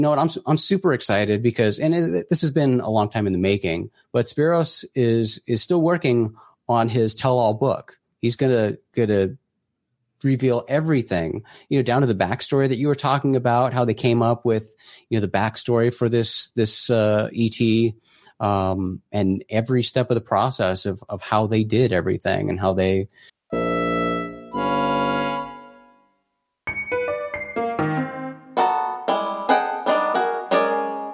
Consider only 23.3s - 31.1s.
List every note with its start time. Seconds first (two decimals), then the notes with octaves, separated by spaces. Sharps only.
23.53 A#1 E5
24.54 G1 C#4 F5 B5
26.67 C#7
26.92 B4
27.08 D5
27.34 C7
27.56 A#3
27.79 D#3
27.97 C4
28.57 B3 F#4 A4 F#5 A#5
29.08 G3 G#3 E4
29.49 G#4 A4 D#5 F#5 G5
29.86 G3 B3 D4 D#4
30.14 F#4 G#4 A#4
30.51 G#3 C#4 G#4 A#4 D5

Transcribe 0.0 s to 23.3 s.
know what? I'm I'm super excited because, and it, this has been a long time in the making. But Spiros is is still working on his tell-all book. He's gonna gonna reveal everything, you know, down to the backstory that you were talking about, how they came up with, you know, the backstory for this this uh, ET um, and every step of the process of, of how they did everything and how they